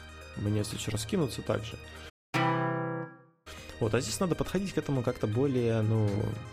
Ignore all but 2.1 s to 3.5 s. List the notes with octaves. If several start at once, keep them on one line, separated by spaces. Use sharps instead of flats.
C3 E3 G3